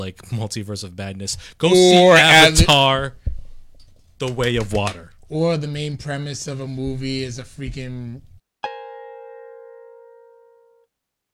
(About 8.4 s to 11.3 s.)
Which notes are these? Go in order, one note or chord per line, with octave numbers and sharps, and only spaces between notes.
A#4 C5 G#5